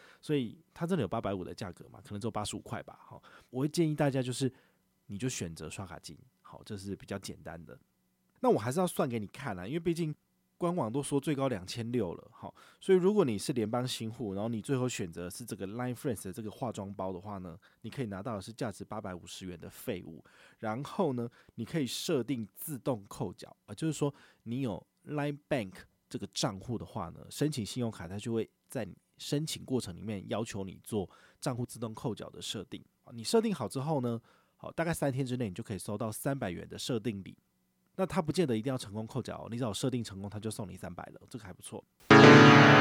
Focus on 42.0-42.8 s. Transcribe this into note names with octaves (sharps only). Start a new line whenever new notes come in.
A2 C#3
B2 D3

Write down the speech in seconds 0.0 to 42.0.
所以它真的有八百五的价格嘛？可能只有八十五块吧。好，我会建议大家就是，你就选择刷卡金，好，这是比较简单的。那我还是要算给你看啊，因为毕竟 官网都说最高两千六了，好，所以如果你是联邦新户，然后你最后选择是这个 Line Friends 的这个化妆包的话呢，你可以拿到的是价值八百五十元的废物，然后呢，你可以设定自动扣缴啊，就是说 你有 Line Bank。这个账户的话呢，申请信用卡，它就会在申请过程里面要求你做账户自动扣缴的设定。你设定好之后呢，好，大概三天之内你就可以收到三百元的设定礼。那他不见得一定要成功扣缴哦，你只要设定成功，他就送你三百了，这个还不错。